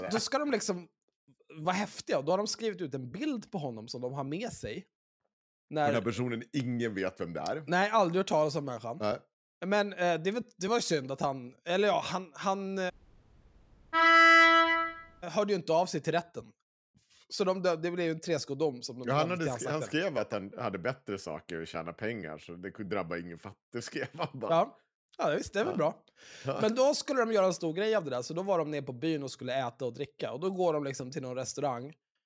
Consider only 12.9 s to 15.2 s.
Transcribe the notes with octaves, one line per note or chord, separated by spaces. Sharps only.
E4